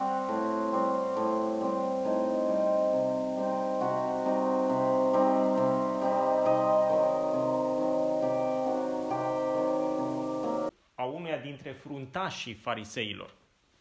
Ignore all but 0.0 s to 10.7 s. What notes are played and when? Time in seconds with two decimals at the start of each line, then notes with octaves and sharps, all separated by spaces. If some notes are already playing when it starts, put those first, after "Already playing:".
Already playing: G3 C4 F#4 F#5
0.29 A2
0.73 G3 C4
1.17 A2
1.61 G3 C4
2.05 A2 D#4 D#5
2.49 G3 C4
2.93 C3
3.37 G3 C4 D#4
3.81 C3 F#4 F#5
4.26 G3 C4 D#4
4.70 C3
5.13 G3 C4 D#4
5.57 C3
6.01 G3 C4 D#4
6.45 C3 D#4 D#5
6.90 D#3 F#3
7.34 C3
7.78 D#3 F#3
8.22 C3 G4 G5
8.66 D#3 F#3 F#4 F#5
9.10 C3 G4 G5
9.54 D#3 F#3
9.98 C3
10.43 F#3 A#3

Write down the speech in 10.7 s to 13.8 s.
a unuia dintre fruntașii fariseilor.